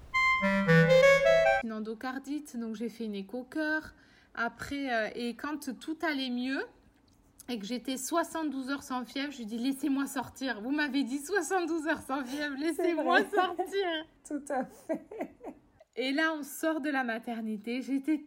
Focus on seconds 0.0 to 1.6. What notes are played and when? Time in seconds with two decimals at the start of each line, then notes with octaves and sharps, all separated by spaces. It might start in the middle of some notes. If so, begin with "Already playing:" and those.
0.14 C6
0.42 G3
0.67 E3
0.89 C5
1.03 C#5
1.25 E5
1.46 G5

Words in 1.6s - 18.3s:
une endocardite, donc j'ai fait une écho-cœur. Après, euh, et quand tout allait mieux, et que j'étais 72 heures sans fièvre, je lui dis laissez-moi sortir. Vous m'avez dit 72 heures sans fièvre, laissez-moi sortir. Tout à fait. Et là, on sort de la maternité. J'étais